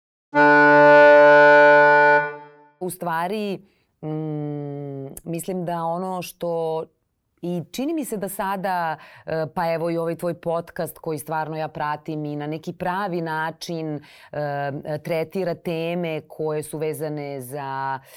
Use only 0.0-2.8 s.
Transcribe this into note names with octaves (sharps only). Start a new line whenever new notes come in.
D3 D4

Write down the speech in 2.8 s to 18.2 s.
u stvari mm, mislim da ono što I čini mi se da sada, e, pa evo i ovaj tvoj podcast koji stvarno ja pratim i na neki pravi način e, tretira teme koje su vezane za